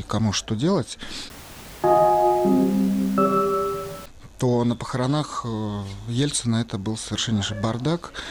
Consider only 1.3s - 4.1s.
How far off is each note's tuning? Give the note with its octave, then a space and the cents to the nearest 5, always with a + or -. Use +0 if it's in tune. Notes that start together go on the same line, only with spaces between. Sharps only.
F4 +45 D#5 +5 G#5 +10
G3 -5 C4 +5
G4 +20 D5 -45 E6 +0